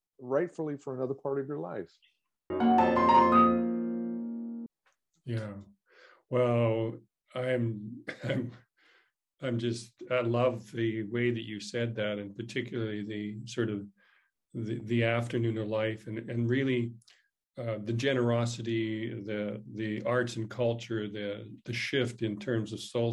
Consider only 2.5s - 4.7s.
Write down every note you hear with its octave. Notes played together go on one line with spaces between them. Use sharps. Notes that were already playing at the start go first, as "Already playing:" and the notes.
Already playing: F#2 D#4
A#3 F#5
F2 A5
F3 C6
A#5
F3 C6
A#3 D#6